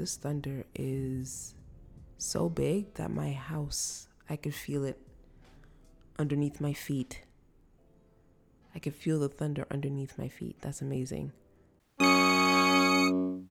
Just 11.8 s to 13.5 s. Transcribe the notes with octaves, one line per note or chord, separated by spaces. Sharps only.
F#2 C#4 D#6 C#7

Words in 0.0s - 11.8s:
this thunder is so big that my house, I could feel it underneath my feet. I could feel the thunder underneath my feet. That's amazing.